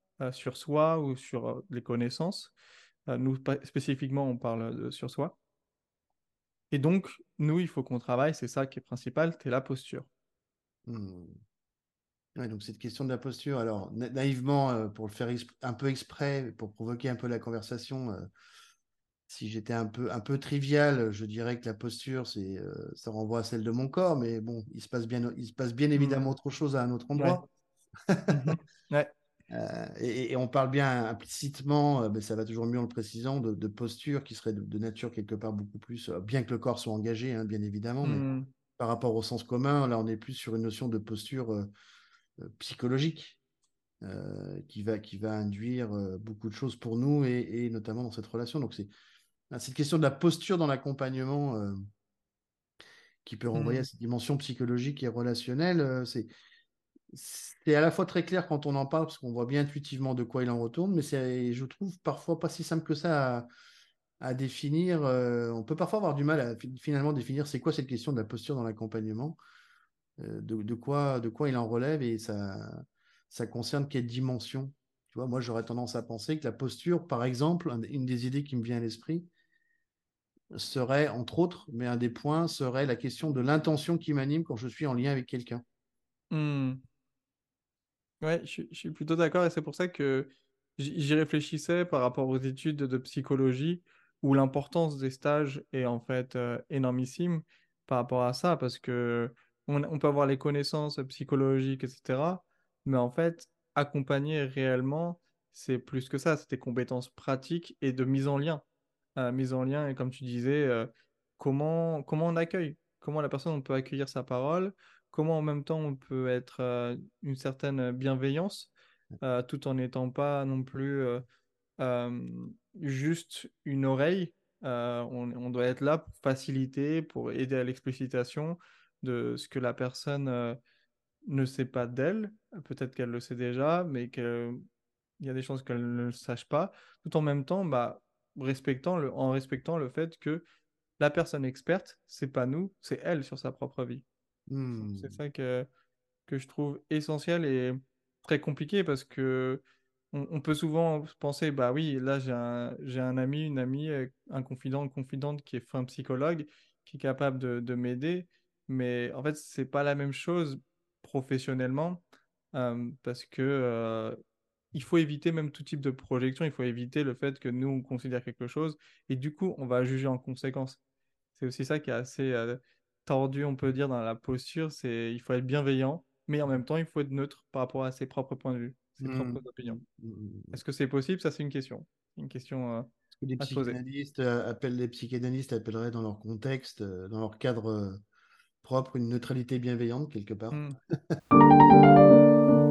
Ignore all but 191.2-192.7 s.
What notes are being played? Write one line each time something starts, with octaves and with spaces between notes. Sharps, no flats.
D3 G3 A#3 D4 D6
A#5
G5
A#5
D3 G3 A#3 D4 G5
F5
D5
D3 A#3 D4
D3 A#3 D4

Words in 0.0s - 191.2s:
euh, sur soi ou sur les connaissances. Nous, spécifiquement, on parle sur soi. Et donc, nous, il faut qu'on travaille, c'est ça qui est principal, c'est la posture. Hmm. donc cette question de la posture, alors naïvement, pour le faire un peu exprès, pour provoquer un peu la conversation, si j'étais un peu un peu trivial, je dirais que la posture, c'est euh, ça renvoie à celle de mon corps, mais bon, il se passe bien il se passe bien évidemment mmh. autre chose à un autre endroit. Ouais. Euh, et, on parle bien implicitement, euh, mais ça va toujours mieux en le précisant, de, posture qui serait de, nature quelque part beaucoup plus, bien que le corps soit engagé, hein, bien évidemment, mais mmh. par rapport au sens commun, là on est plus sur une notion de posture psychologique. qui va qui va induire beaucoup de choses pour nous et, et notamment dans cette relation. Donc c'est ah, cette question de la posture dans l'accompagnement euh, qui peut renvoyer à mm. cette dimension psychologique et relationnelle, euh, c'est c'est à la fois très clair quand on en parle parce qu'on voit bien intuitivement de quoi il en retourne, mais c'est, je trouve, parfois pas si simple que ça à, définir. Euh, on peut parfois avoir du mal à finalement définir c'est quoi cette question de la posture dans l'accompagnement, de, de, quoi, de quoi il en relève et ça, ça concerne quelle dimension. Tu vois, moi, j'aurais tendance à penser que la posture, par exemple, une des idées qui me vient à l'esprit, serait, entre autres, mais un des points serait la question de l'intention qui m'anime quand je suis en lien avec quelqu'un. Hmm. Ouais, je, suis plutôt d'accord et c'est pour ça que j'y réfléchissais par rapport aux études de psychologie où l'importance des stages est en fait euh, énormissime par rapport à ça parce que on, peut avoir les connaissances psychologiques, etc. Mais en fait, accompagner réellement, c'est plus que ça, c'est des compétences pratiques et de mise en lien. Euh, mise en lien, et comme tu disais, euh, comment, comment on accueille, comment la personne on peut accueillir sa parole, comment en même temps on peut être euh, une certaine bienveillance, euh, tout en n'étant pas non plus euh, juste une oreille. On, on doit être là pour faciliter, pour aider à l'explicitation de ce que la personne ne sait pas d'elle. Peut-être qu'elle le sait déjà, mais qu'il y a des chances qu'elle ne le sache pas, tout en même temps, bah, respectant le, en respectant le fait que la personne experte, c'est pas nous, c'est elle sur sa propre vie. C'est Hmm. ça que, que je trouve essentiel et très compliqué parce que on, on peut souvent penser, bah oui, là j'ai un, j'ai un ami, une amie, euh, un confident, une confidente qui est fin psychologue, qui est capable de, de m'aider, mais en fait, c'est pas la même chose professionnellement euh, parce que euh, il faut éviter même tout type de projection, il faut éviter le fait que nous on considère quelque chose et du coup on va juger en conséquence. C'est aussi ça qui est assez euh, tordu, on peut dire, dans la posture, c'est il faut être bienveillant, mais en même temps, il faut être neutre par rapport à ses propres points de vue, ses Hmm. propres opinions. Hmm. Est-ce que c'est possible? Ça, c'est une question. Une question euh, que les psychanalystes euh, appellent les psychanalystes appelleraient dans leur contexte, euh, dans leur cadre euh, propre, une neutralité bienveillante quelque part?